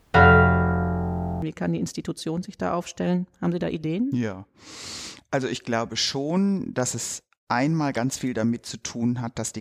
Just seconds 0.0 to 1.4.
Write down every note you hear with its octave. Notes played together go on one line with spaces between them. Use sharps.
F1 F#4 F5 B5 F6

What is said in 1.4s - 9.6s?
Wie kann die Institution sich da aufstellen? Haben Sie da Ideen? Ja. Also ich glaube schon, dass es einmal ganz viel damit zu tun hat, dass die